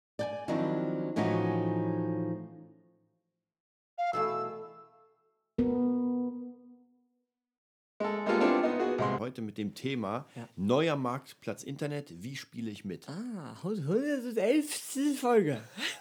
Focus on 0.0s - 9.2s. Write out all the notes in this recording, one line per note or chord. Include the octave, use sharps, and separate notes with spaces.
D5 G5 G#5
D#3 F3 F#3 C4 D4 E4
A2 E3 F3 C#4 D#4 F#4
F5
B2 E3 A3 E6
B3 A#4
G#3 A4
G3 G#3 A#3 B3 F4 A4
B3 C4 D4 E4 F4 A4
B3 D#4
B3 F#4 G#4
C2 G#3 C6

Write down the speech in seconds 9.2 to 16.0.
Heute mit dem Thema Ja. neuer Marktplatz Internet. Wie spiele ich mit? Ah, 111. Folge.